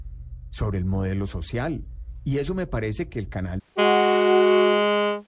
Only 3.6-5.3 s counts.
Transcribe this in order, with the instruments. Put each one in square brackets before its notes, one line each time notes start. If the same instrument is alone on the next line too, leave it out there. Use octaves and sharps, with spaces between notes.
[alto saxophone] G#3 [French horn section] F#4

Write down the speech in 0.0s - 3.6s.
sobre el modelo social. Y eso me parece que el canal